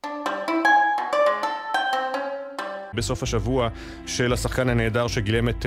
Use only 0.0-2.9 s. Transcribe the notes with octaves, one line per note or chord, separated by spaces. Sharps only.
D4
G3
E4
G#5
B2
D5
G#3
A4
G5
C4
C#4
G3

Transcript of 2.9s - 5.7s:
בסוף השבוע של השחקן הנהדר שגילם את